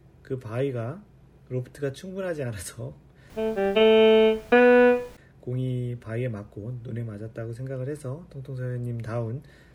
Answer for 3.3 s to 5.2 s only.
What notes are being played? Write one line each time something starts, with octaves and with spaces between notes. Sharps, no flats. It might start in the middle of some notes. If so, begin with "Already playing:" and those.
A3
G3
A3
B3